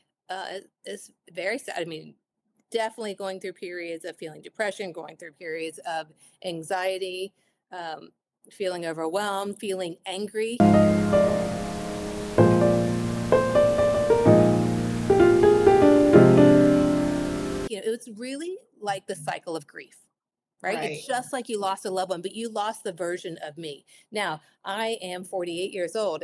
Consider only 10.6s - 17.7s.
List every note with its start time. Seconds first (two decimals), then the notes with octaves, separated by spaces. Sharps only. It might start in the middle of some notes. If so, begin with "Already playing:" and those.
Already playing: G#2 F3 G#3 F5
10.74 D#5
11.13 D5
11.28 D5
12.38 A#2 F3 G#3 C5
12.61 D5
13.32 C5
13.55 D5
13.78 D5
13.94 D5
14.10 A#4
14.25 A#2 F3 G#3 D#4
15.10 G4
15.20 F4
15.43 G#4
15.67 G4
15.82 D4
16.13 C3 F3 G#3 F4
16.37 D4